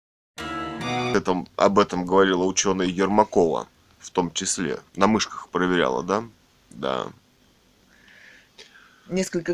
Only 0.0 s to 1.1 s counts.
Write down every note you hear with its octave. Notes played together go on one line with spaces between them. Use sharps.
D#2 D3 A#3 E4
B2 F#4 F5 F#5 A#5 D6 D#6